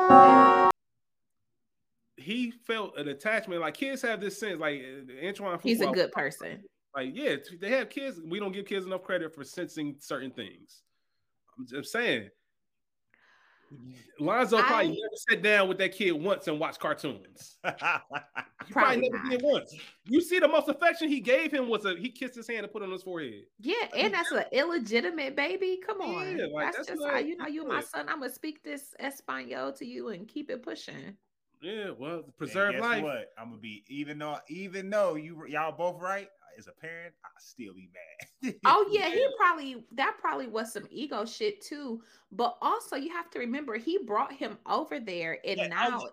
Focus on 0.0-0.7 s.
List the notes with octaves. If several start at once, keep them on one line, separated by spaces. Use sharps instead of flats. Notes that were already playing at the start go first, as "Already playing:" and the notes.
Already playing: F#4
C4 C#5
A#4
F#4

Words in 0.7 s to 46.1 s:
He felt an attachment. Like kids have this sense. Like Antoine, He's a good person. Like yeah, they have kids. We don't give kids enough credit for sensing certain things. I'm just saying. Lonzo I- probably never sat down with that kid once and watched cartoons. He probably, Probably never not. did once. You see, the most affection he gave him was a he kissed his hand and put it on his forehead. Yeah, and that's an illegitimate baby. Come on. Yeah, like, that's, that's just not- how you know you my son. I'm gonna speak this Espanol to you and keep it pushing. Yeah, well, And preserve guess life. What? I'm gonna be even though even though you y'all both right as a parent, I still be mad. Oh yeah, he probably that probably was some ego shit too. But also you have to remember he brought him over there and Yeah, now I-